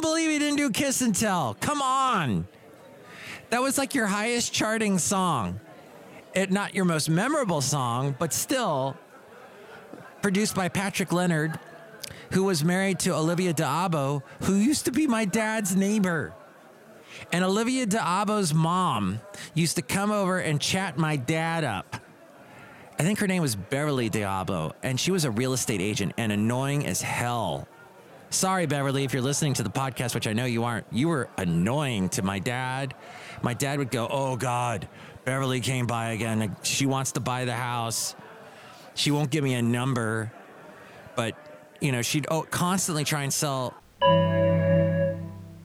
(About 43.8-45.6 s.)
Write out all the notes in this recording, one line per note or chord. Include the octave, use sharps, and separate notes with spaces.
G2 E3 C#5 B5 F#7